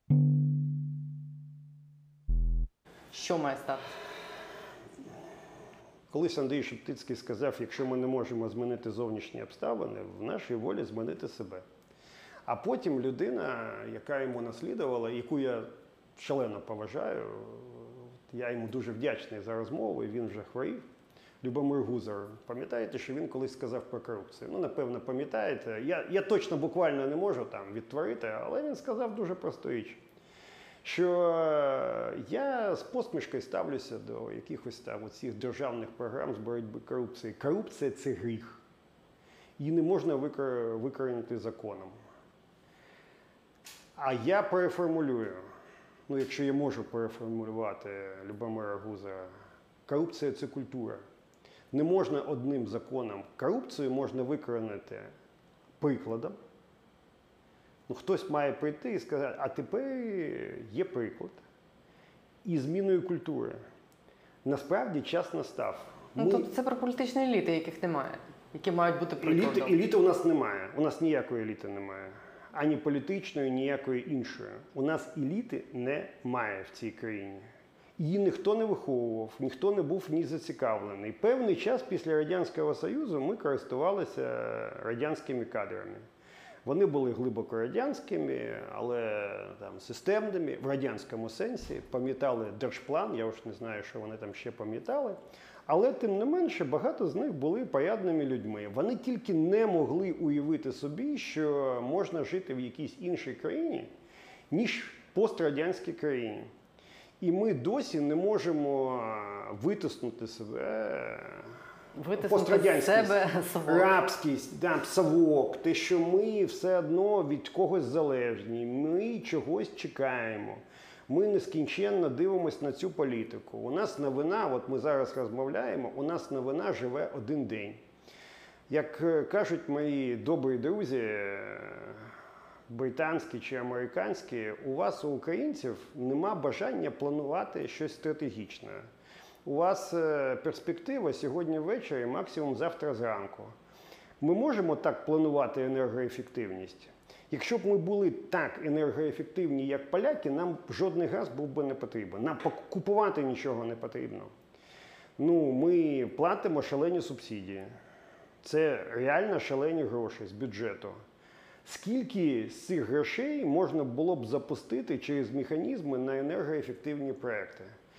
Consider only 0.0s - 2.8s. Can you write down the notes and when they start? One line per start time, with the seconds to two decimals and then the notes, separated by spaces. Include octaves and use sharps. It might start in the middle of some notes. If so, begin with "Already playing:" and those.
0.10 D3 B3
2.28 E1